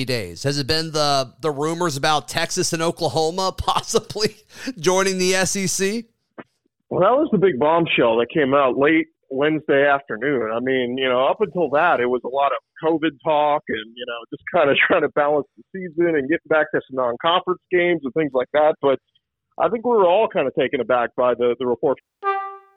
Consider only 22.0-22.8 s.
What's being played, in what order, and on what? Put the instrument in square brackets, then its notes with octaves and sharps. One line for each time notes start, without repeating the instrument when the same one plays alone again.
[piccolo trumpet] G4